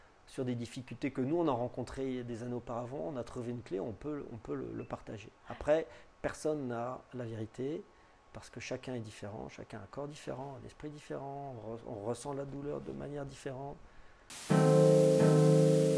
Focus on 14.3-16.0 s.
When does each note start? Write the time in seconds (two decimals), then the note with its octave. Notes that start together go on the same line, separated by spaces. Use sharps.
14.49 D#3 F#3 A3 C4
15.19 D#3 F#3 A3 C4